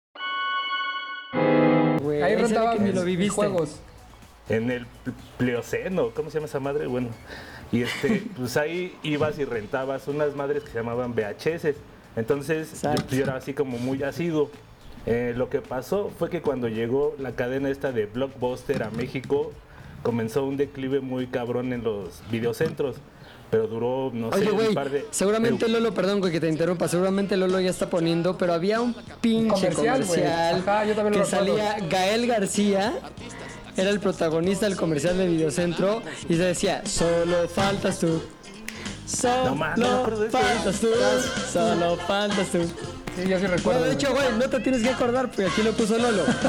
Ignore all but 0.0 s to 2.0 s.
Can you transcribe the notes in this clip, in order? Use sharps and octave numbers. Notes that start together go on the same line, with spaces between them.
C#6 F#6
D#3 E3 B3 G4 G#4 C5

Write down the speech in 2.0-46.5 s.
Güey. Ahí Ese era rentaba que ni mis, lo juegos. en el Pleoceno, ¿cómo se llama esa madre? Bueno, y este, pues ahí ibas y rentabas unas madres que se llamaban VHS. Entonces, yo, pues, yo era así como muy asiduo. Eh, lo que pasó fue que cuando llegó la cadena esta de Blockbuster a México, comenzó un declive muy cabrón en los videocentros. Pero duró, no Oye, sé, un par de. seguramente Lolo, perdón, que te interrumpa, seguramente Lolo ya está poniendo, pero había un pinche Comercial, comercial, güey. Ajá, yo también que salía Gael García, era el protagonista del comercial de Videocentro, y se decía, solo faltas tú. Solo No no faltas tú, solo faltas tú. Sí, yo sí Bueno, recuerdo. de hecho, güey, no te tienes que acordar, porque aquí lo puso Lolo.